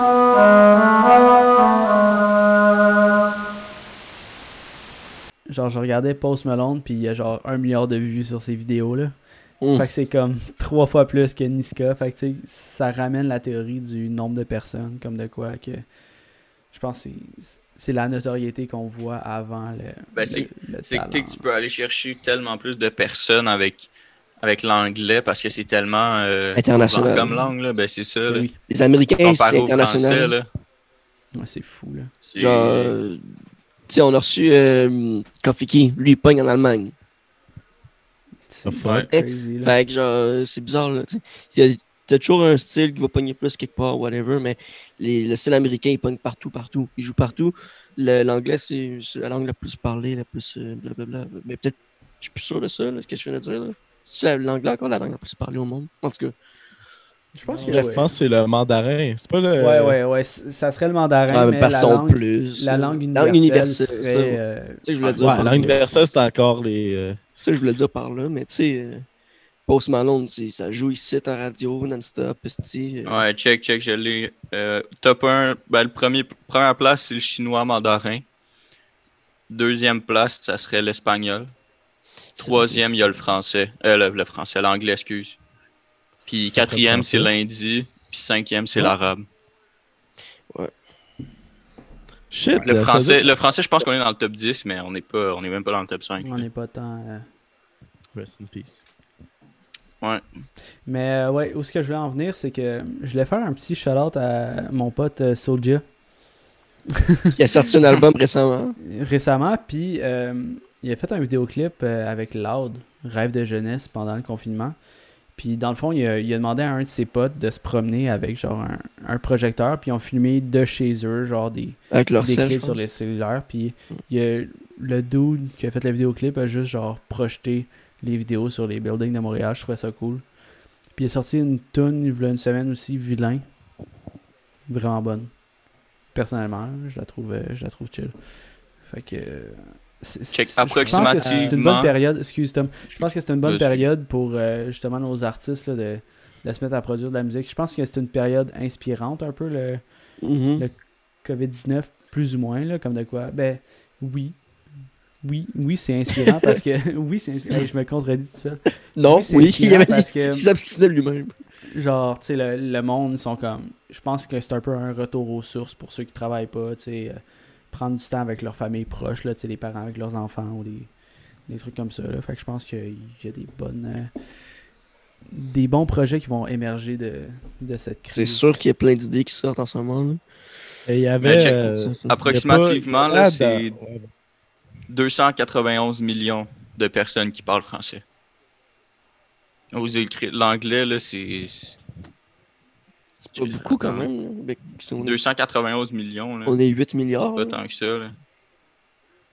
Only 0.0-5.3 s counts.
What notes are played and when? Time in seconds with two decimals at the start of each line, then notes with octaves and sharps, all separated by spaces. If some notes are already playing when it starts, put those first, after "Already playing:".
Already playing: B3
0.35 G#3
0.75 A3
1.03 B3
1.29 B3
1.57 A3
1.85 G#3
2.12 G#3
3.10 G#3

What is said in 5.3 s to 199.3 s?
genre, je regardais Post Malone, puis il y a genre un milliard de vues sur ces vidéos-là. Mm. Fait que c'est comme trois fois plus que Niska. Fait que ça ramène la théorie du nombre de personnes, comme de quoi que. Je pense que c'est- c'est la notoriété qu'on voit avant le. Ben, le- c'est- que tu peux aller chercher tellement plus de personnes avec, avec l'anglais parce que c'est tellement euh, International. comme langue, là, ben c'est ça. Ben Là. oui, Les Américains, Comparé c'est au français, international. là, Ouais, c'est fou là. Genre, euh, tu sais, on a reçu euh, Kofiki, lui, il pogne en Allemagne. C'est Ouais. crazy là. Fait que, genre, c'est bizarre, là. tu sais. Il y a- T'as toujours un style qui va pogner plus quelque part, whatever, mais les, le style américain, il pogne partout, partout. Il joue partout. L'anglais, c'est la langue la plus parlée, la plus euh, blablabla. Mais peut-être, je suis plus sûr de ça, là, ce que je viens de dire, là. C'est la- l'anglais encore la langue la plus parlée au monde. En tout cas, Je pense que Je pense c'est le mandarin. C'est pas le. Ouais, ouais, ouais. Ça serait le mandarin, ah, mais la passons langue, plus. la langue Langue universelle universelle, serait... ça. euh, Tu sais, je voulais dire Ouais, la là. universelle, c'est encore les. euh, Ça, je voulais dire par là, mais tu sais, euh, Post Malone, ça joue ici à radio, non-stop, euh, Ouais, check, check, je l'ai. Euh, top 1, ben, le premier, première place, c'est le chinois mandarin. Deuxième place, ça serait l'espagnol. Troisième, il y a le français. Euh, le, le français, l'anglais, excuse. Puis quatrième, c'est l'Indie. Puis cinquième, c'est Ouais. l'arabe. Shit, Le ça français, le français, je pense qu'on est dans le top 10, mais on n'est pas, on est même pas dans le top 5. On n'est pas tant. euh, Rest in peace. Mais euh, ouais, où ce que je voulais en venir, c'est que je voulais faire un petit shout-out à mon pote euh, Soulja Il a sorti un album récemment. récemment, puis euh, il a fait un vidéoclip euh, avec Loud, Rêve de jeunesse, pendant le confinement. Puis dans le fond, il a, il a demandé à un de ses potes de se promener avec genre un, un projecteur, puis ils ont filmé de chez eux, genre des, Avec leur des sel, clips sur les cellulaires. Puis il a le dude qui a fait le vidéoclip a juste genre projeté les vidéos sur les buildings de Montréal. Je trouvais ça cool. Puis il a sorti une tune il y a une semaine aussi, Vilain. Vraiment bonne. Personnellement, je la trouve, je la trouve chill. Fait que. Check c'est- Je pense que c'est une approximativement. bonne période. Excuse Tom. Je pense que c'est une bonne période pour euh, justement nos artistes là, de, de se mettre à produire de la musique. Je pense que c'est une période inspirante un peu le, Mhm. le COVID-19, plus ou moins, là, comme de quoi. Ben, oui. Oui, oui, c'est inspirant parce que. Oui, c'est inspirant. Hey, je me contredis tout ça. Non, c'est oui, il, parce que- il s'abstinait lui-même. Genre, tu sais, le, le monde, ils sont comme. Je pense que c'est un peu un retour aux sources pour ceux qui travaillent pas, tu sais. euh, prendre du temps avec leur famille proche, là, tu sais, les parents avec leurs enfants ou des, des trucs comme ça, là. Fait que je pense qu'il y a des bonnes. euh, des bons projets qui vont émerger de, de cette crise. C'est sûr qu'il y a plein d'idées qui sortent en ce moment. là. Et il y avait. euh, y Approximativement, pas- là, Ah, c'est ouais. 291 millions de personnes qui parlent français. L'anglais, là, c'est. C'est pas beaucoup quand même. là. Ben, si on, est, 291 millions, là. on est 8 milliards. Pas là. tant que ça, là.